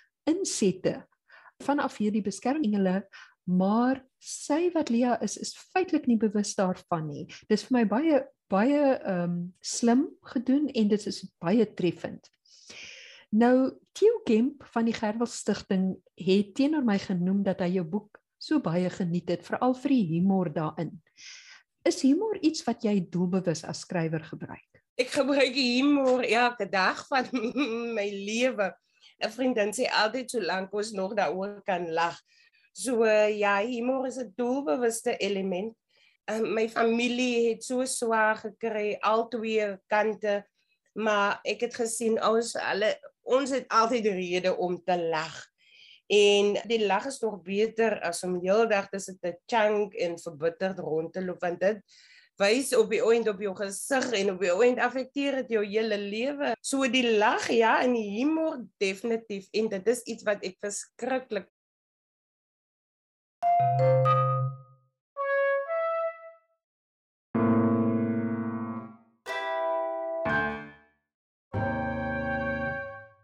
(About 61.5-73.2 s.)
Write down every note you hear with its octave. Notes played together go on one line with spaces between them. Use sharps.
F5
C3
C5
D#6
C#5
E5
A2 C3 A#3
E4 G4 B4
D2 G6
D#2 G#2 C3 C#5 G5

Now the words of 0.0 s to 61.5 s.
insette vanaf hierdie beskermingele maar sy wat Lia is is feitelik nie bewus daarvan nie. Dis vir my baie baie ehm um, slim gedoen en dit is baie treffend. Nou Theo Kemp van die Gerwel Stichting het teenoor my genoem dat hy jou boek so baie geniet het, veral vir die humor daarin. Is humor iets wat jy doelbewus as skrywer gebruik? Ek gebruik humor elke dag van my lewe. 'n Vriendin sê altyd so lank ons nog daaroor kan lag. So ja, humor is 'n doelbewuste element. Uh, my familie het so swaar gekry al twee kante maar ek het gesien ons hulle ons het altyd 'n rede om te lag. En die lag is nog beter as om heeldag tussen te chunk en verbitterd rond te loop want dit wys op die oond op jou gesig en op die oond affekteer dit jou hele lewe. So die lag ja en die humor definitief en dit is iets wat ek verskriklik